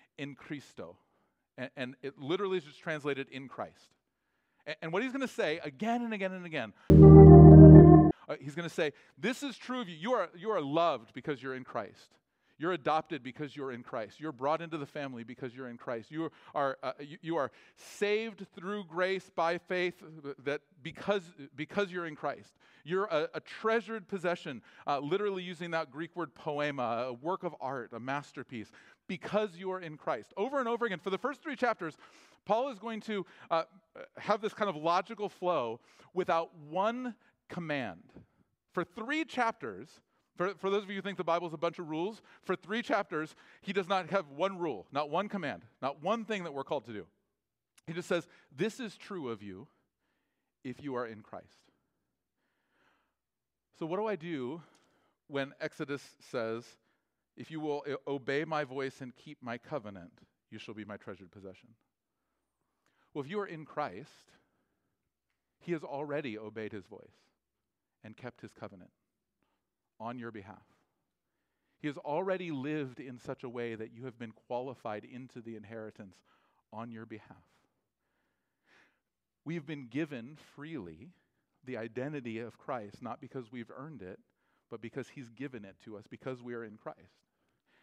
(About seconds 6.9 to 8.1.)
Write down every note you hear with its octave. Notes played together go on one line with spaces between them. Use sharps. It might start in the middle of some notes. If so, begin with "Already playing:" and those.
Already playing: D#2 D#3 G3
G4
F4
D#4
F4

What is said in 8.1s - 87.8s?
uh, he's going to say, This is true of you. You are, you are loved because you're in Christ. You're adopted because you're in Christ. You're brought into the family because you're in Christ. You are, uh, you, you, are saved through grace by faith that because, because you're in Christ. You're a, a treasured possession, uh, literally using that Greek word poema, a work of art, a masterpiece, because you are in Christ. Over and over again, for the first three chapters, Paul is going to uh, have this kind of logical flow without one command. For three chapters, for, for those of you who think the Bible is a bunch of rules, for three chapters, he does not have one rule, not one command, not one thing that we're called to do. He just says, This is true of you if you are in Christ. So, what do I do when Exodus says, If you will eh, obey my voice and keep my covenant, you shall be my treasured possession? Well, if you are in Christ, he has already obeyed his voice and kept his covenant on your behalf. He has already lived in such a way that you have been qualified into the inheritance on your behalf. We've been given freely the identity of Christ, not because we've earned it, but because he's given it to us, because we are in Christ.